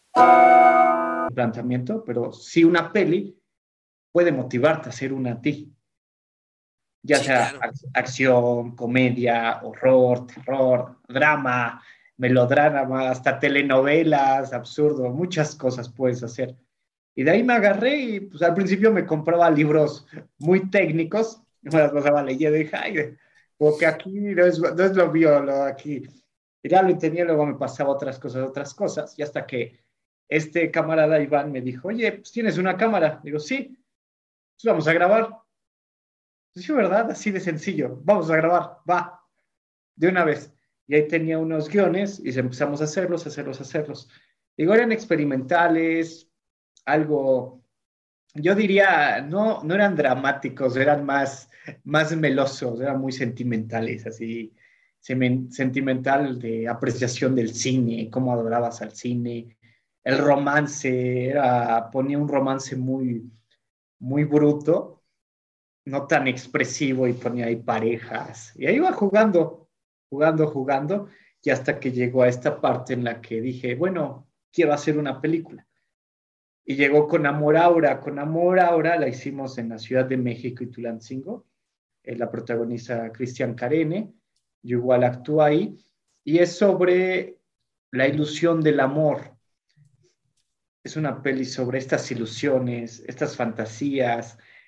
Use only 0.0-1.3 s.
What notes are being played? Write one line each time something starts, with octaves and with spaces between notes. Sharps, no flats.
F3 B3 E4 F#5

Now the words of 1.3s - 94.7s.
planteamiento, pero sí una peli puede motivarte a hacer una a ti. Ya sea acción, comedia, horror, terror, drama, melodrama, hasta telenovelas, absurdo, muchas cosas puedes hacer. Y de ahí me agarré y pues al principio me compraba libros muy técnicos, me las pasaba leyendo y dije, ay, porque aquí no es, no es lo mío, lo aquí. Y ya lo entendía, luego me pasaba otras cosas, otras cosas, y hasta que este camarada Iván me dijo, oye, pues tienes una cámara. Digo, sí, pues vamos a grabar. Sí, ¿verdad? Así de sencillo, vamos a grabar, va, de una vez. Y ahí tenía unos guiones y empezamos a hacerlos, hacerlos, hacerlos. Digo, eran experimentales, algo, yo diría, no, no eran dramáticos, eran más, más melosos, eran muy sentimentales, así, sentimental de apreciación del cine, cómo adorabas al cine, el romance, ponía un romance muy, muy bruto, no tan expresivo y ponía ahí parejas, y ahí iba jugando, jugando, jugando, y hasta que llegó a esta parte en la que dije, bueno, quiero hacer una película y llegó con Amor Aura. Con Amor Aura la hicimos en la Ciudad de México y Tulancingo. Eh, la protagoniza Cristian Carene, yo igual actúo ahí, y es sobre la ilusión del amor. Es una peli sobre estas ilusiones, estas fantasías,